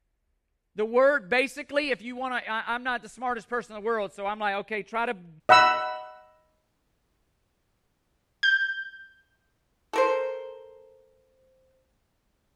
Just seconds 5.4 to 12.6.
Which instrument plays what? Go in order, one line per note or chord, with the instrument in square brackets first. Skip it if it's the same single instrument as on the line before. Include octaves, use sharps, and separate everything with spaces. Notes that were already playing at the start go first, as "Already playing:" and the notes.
[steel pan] D#5 F#5 B5 E6
[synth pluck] G6
[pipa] A4 A#4 C5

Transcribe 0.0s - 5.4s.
The word basically, if you want to, I'm not the smartest person in the world, so I'm like, okay, try to